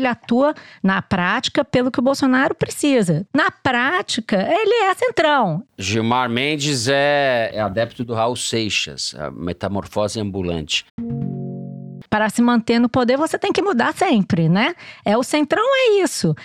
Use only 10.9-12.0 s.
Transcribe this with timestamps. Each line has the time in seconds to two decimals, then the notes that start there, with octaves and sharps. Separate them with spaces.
10.98 A#3
11.10 C#3
11.22 F#3
11.33 C#3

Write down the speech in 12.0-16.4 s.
Para se manter no poder, você tem que mudar sempre, né? É o centrão é isso.